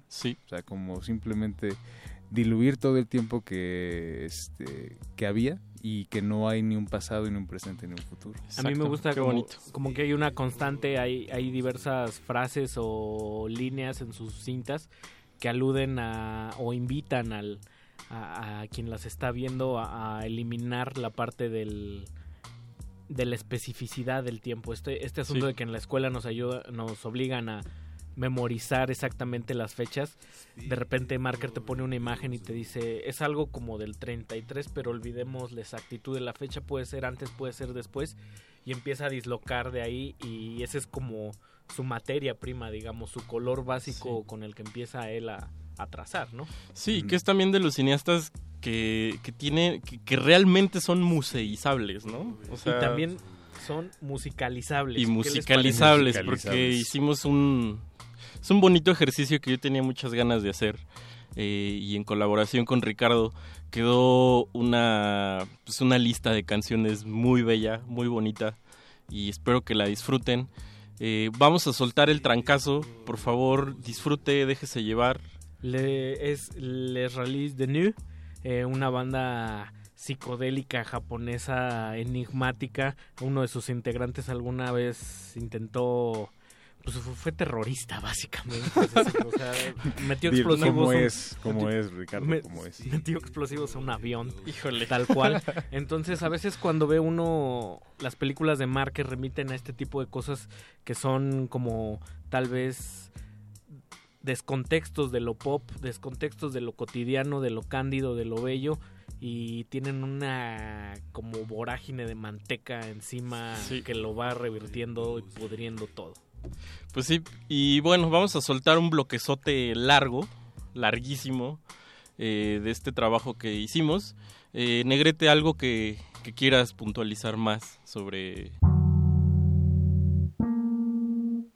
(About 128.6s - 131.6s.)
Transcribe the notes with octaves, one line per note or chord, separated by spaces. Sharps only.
F2 D3 F3 F#3
A3 A#3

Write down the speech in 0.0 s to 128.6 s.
Sí. O sea, como simplemente diluir todo el tiempo que, este, que había y que no hay ni un pasado, ni un presente, ni un futuro. A mí me gusta como, como que hay una constante, hay, hay diversas frases o líneas en sus cintas que aluden a o invitan al, a, a quien las está viendo a, a eliminar la parte del de la especificidad del tiempo. Este, este asunto Sí. de que en la escuela nos ayuda, nos obligan a memorizar exactamente las fechas. De repente Marker te pone una imagen y te dice, es algo como del 33, pero olvidemos la exactitud de la fecha, puede ser antes, puede ser después, y empieza a dislocar de ahí y ese es como su materia prima, digamos, su color básico con el que empieza él a, a trazar, ¿no? Sí, que es también de los cineastas que, que tiene que, que realmente son museizables, ¿no? O sea, y también son musicalizables. y ¿Qué les musicalizables, porque hicimos un es un bonito ejercicio que yo tenía muchas ganas de hacer eh, y en colaboración con Ricardo quedó una pues una lista de canciones muy bella, muy bonita y espero que la disfruten. Eh, vamos a soltar el trancazo, por favor disfrute, déjese llevar. Le- es Les Rallies de Nu, eh, una banda psicodélica japonesa enigmática. Uno de sus integrantes alguna vez intentó, pues fue, fue terrorista básicamente. O sea, metió explosivos. ¿cómo a un- es? ¿Cómo es, Ricardo? me- ¿Cómo es? Metió explosivos a un avión. Híjole. Tal cual. Entonces, a veces cuando ve uno las películas de Marker remiten a este tipo de cosas que son como tal vez descontextos de lo pop, descontextos de lo cotidiano, de lo cándido, de lo bello y tienen una como vorágine de manteca encima que lo va revirtiendo y pudriendo todo. Pues sí, y bueno, vamos a soltar un bloquezote largo, larguísimo, eh, de este trabajo que hicimos. Eh, Negrete, algo que, que quieras puntualizar más sobre...